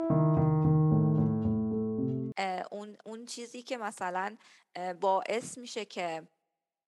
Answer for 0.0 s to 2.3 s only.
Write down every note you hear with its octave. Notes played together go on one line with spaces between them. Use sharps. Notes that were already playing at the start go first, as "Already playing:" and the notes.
Already playing: E4
D#3
D#3
D#3
A2
A2
A2
A3
C3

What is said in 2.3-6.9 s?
اون, اون چیزی که مثلا باعث میشه که